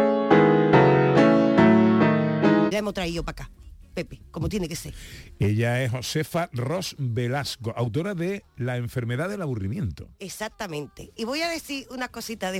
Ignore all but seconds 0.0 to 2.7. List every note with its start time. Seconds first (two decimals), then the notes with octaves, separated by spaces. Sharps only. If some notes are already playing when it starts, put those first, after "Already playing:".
Already playing: A3 C#4 G#4 C#5
0.30 D#3 G#3 B3 E4 G#4
0.73 C#3 F#3 B3 E4 A4
1.15 E3 A3 C#4
1.58 A2 F#3 A3 E4
2.00 D#3 A3 D#4
2.42 E3 G#3 D#4